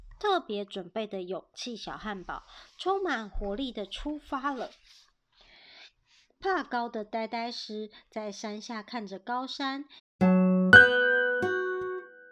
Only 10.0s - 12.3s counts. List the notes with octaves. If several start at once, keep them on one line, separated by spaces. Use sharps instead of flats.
F#3 A5
B3 F#6 G6
F#4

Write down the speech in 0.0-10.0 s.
特别准备的勇气小汉堡，充满活力的出发了。怕高的呆呆狮在山下看着高山，